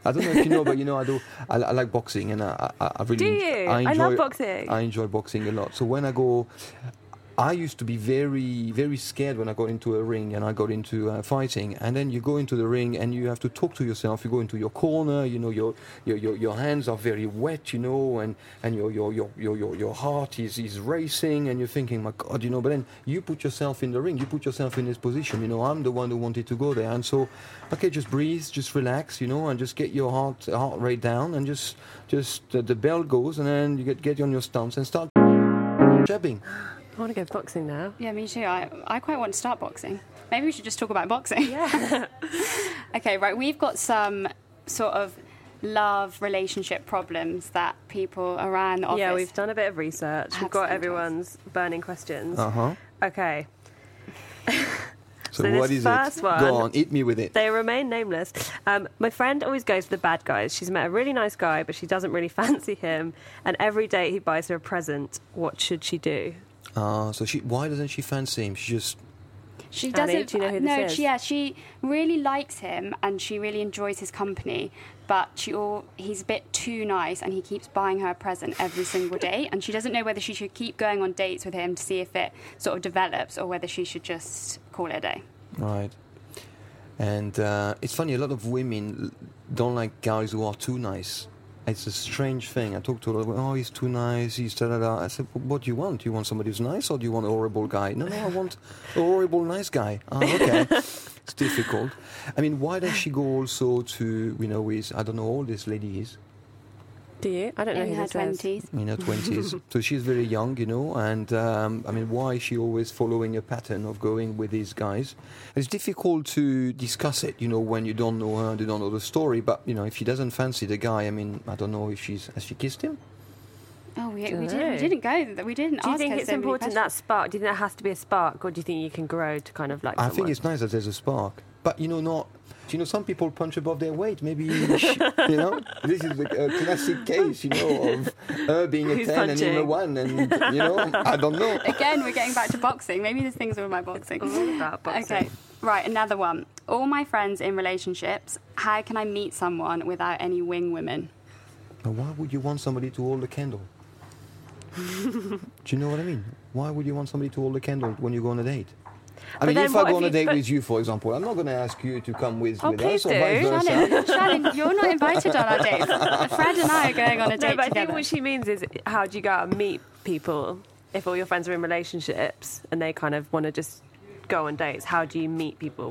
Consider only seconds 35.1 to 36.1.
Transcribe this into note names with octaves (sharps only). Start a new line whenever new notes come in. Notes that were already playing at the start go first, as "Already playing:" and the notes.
A#2 G#3 C#4 F4
C#3 G3 C4 D#4